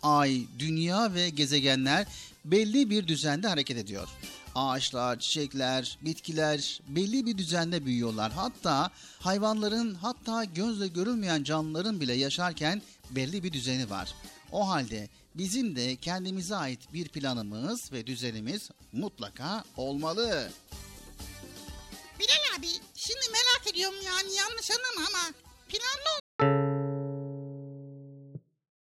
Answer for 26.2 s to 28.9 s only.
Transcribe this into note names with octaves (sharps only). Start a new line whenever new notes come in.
C#3 A4